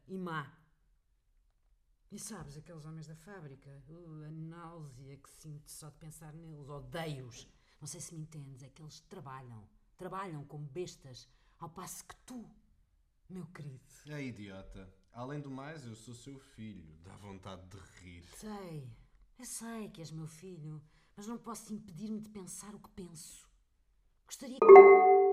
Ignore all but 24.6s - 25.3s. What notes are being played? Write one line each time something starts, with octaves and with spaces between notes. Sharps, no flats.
A4
G4
F#5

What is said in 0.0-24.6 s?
e má. E sabes, aqueles homens da fábrica, uh, a náusea que sinto só de pensar neles, odeio-os. Não sei se me entendes, é que eles trabalham, trabalham como bestas, ao passo que tu, meu querido. É idiota. Além do mais, eu sou seu filho. Dá vontade de rir. Sei, eu sei que és meu filho, mas não posso impedir-me de pensar o que penso. Gostaria